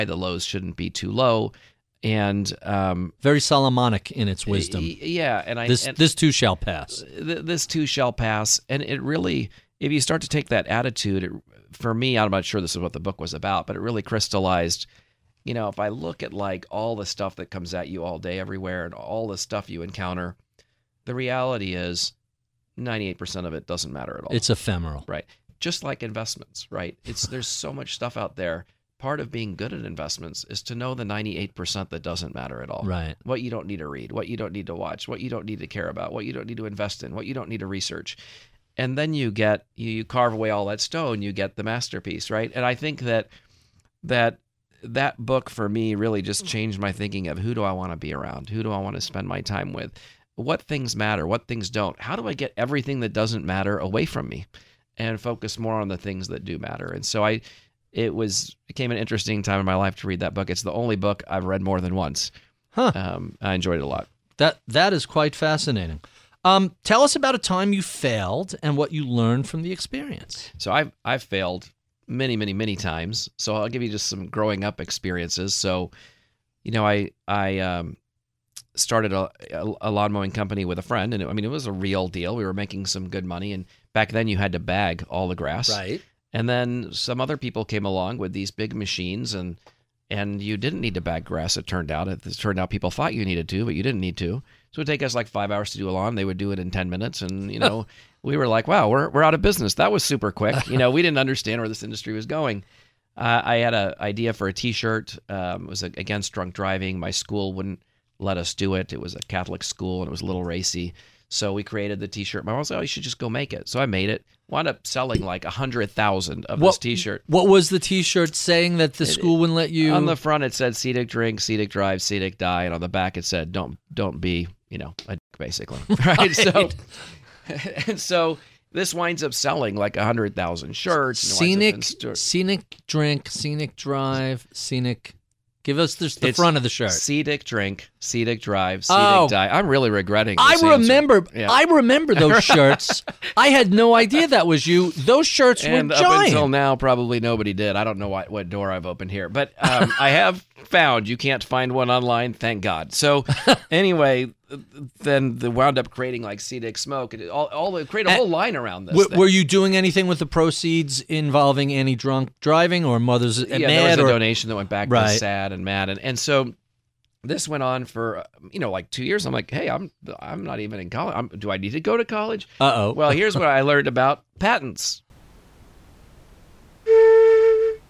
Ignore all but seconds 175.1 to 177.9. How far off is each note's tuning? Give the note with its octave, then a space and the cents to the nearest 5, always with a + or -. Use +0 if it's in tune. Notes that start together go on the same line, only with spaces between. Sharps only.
A4 +25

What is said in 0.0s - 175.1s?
the lows shouldn't be too low, and um, Very Solomonic in its wisdom. yeah, and I This and this too shall pass. th- this too shall pass, and it really, if you start to take that attitude, it, for me, I'm not sure this is what the book was about, but it really crystallized. You know, if I look at like all the stuff that comes at you all day, everywhere, and all the stuff you encounter, the reality is, 98% of it doesn't matter at all It's ephemeral. right just like investments right it's there's so much stuff out there part of being good at investments is to know the 98% that doesn't matter at all Right. what you don't need to read what you don't need to watch what you don't need to care about what you don't need to invest in what you don't need to research and then you get you, you carve away all that stone you get the masterpiece right? And i think that that that book for me really just changed my thinking of who do i want to be around? Who do i want to spend my time with? What things matter what things don't? How do i get everything that doesn't matter away from me and focus more on the things that do matter? And so i it was it came an interesting time in my life to read that book. It's the only book i've read more than once. Huh. um, i enjoyed it a lot. That that is quite fascinating. Um, tell us about a time you failed and what you learned from the experience. So I've I've failed many many many times. So I'll give you just some growing up experiences. So, you know, I I um, started a, a, lawn mowing company with a friend, and it, I mean it was a real deal. We were making some good money, and back then you had to bag all the grass. Right. And then some other people came along with these big machines, and and you didn't need to bag grass. It turned out it turned out people thought you needed to, but you didn't need to. So it would take us like five hours to do a lawn. They would do it in ten minutes, and you know we were like, wow, we're we're out of business. That was super quick. You know, we didn't understand where this industry was going. Uh, I had an idea for a T-shirt. Um, it was against drunk driving. My school wouldn't let us do it. It was a Catholic school and it was a little racy. So we created the T-shirt. My mom said, "Oh, you should just go make it." So I made it. Wound up selling like a hundred thousand of this T-shirt. What was the T-shirt saying that the school wouldn't let you? On the front it said "Cedic drink, Cedic drive, Cedic die," and on the back it said "Don't don't be you know a dick," basically." Right. So and so this winds up selling like a hundred thousand shirts. and it winds up scenic, scenic drink, scenic drive, scenic. Give us just the It's front of the shirt. Scenic drink, scenic drive, scenic Oh. die. I'm really regretting. I remember. Yeah. I remember those shirts. I had no idea that was you. Those shirts and were up giant. until now, probably nobody did. I don't know what, what door I've opened here, but um, I have found you can't find one online. Thank God. So anyway, then the wound up creating like Cedic smoke and all all the create a whole line around this. W- were you doing anything with the proceeds involving any drunk driving or mothers yeah, mad there was a or donation that went back to Right. SADD and MADD, and and so this went on for uh, you know like two years. I'm like, hey, I'm I'm not even in college. I'm, do I need to go to college? uh oh. Well, here's what I learned about patents.